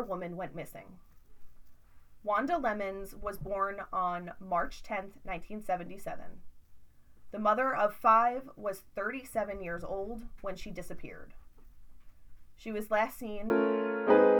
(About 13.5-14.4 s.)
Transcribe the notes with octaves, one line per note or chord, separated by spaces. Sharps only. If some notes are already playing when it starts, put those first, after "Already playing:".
Already playing: A3 C#4 F4 A#4
G#3 C4 D#4 G#4 B4